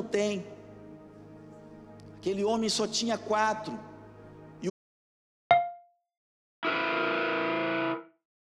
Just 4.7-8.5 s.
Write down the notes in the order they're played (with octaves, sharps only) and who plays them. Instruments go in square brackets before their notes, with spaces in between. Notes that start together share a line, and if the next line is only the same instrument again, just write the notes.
[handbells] F5
[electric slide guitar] E4 A#4 B4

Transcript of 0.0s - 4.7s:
tem. Aquele homem só tinha quatro, e